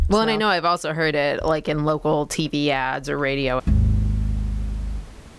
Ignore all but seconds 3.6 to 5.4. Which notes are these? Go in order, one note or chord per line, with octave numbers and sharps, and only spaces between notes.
G#1 D#2